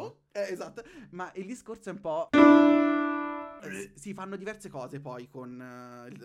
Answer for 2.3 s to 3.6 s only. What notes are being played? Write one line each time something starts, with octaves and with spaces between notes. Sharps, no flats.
D4 E4